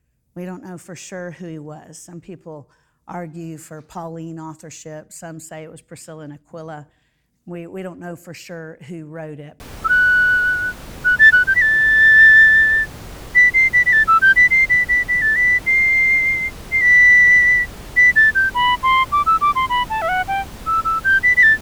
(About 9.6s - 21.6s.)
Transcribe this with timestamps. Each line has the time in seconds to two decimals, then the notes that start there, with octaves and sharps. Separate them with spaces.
9.85 E6
9.89 F#6
11.05 F#6
11.19 A6
11.33 F#6
11.47 G6
11.56 B6
11.62 A6
13.35 B6
13.54 C7
13.73 B6
13.86 B6
13.93 A6
14.08 E6
14.22 G6
14.36 B6
14.51 C7
14.70 B6
14.89 B6
15.08 B6
15.22 A6
15.36 B6
15.66 C7
16.72 C7
16.81 B6
17.96 B6
18.16 A6
18.35 G6
18.54 B5
18.83 C6
19.12 D6
19.26 E6
19.41 D6
19.55 C6
19.69 B5
19.90 A5
20.02 E5
20.09 F#5
20.28 G5
20.67 E6
20.85 E6
21.04 G6
21.23 B6
21.37 B6
21.43 A6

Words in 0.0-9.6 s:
we don't know for sure who he was. Some people argue for Pauline authorship, some say it was Priscilla and Aquila. We, we don't know for sure who wrote it.